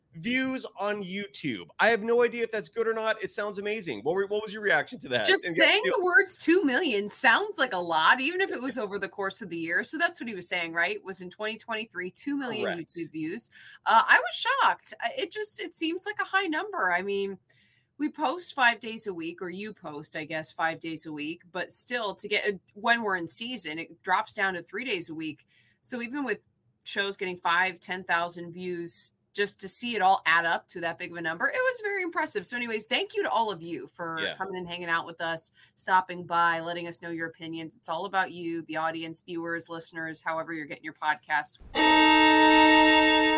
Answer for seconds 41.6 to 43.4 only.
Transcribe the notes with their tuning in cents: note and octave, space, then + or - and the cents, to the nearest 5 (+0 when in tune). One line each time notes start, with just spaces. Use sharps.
D#4 +0 A4 +0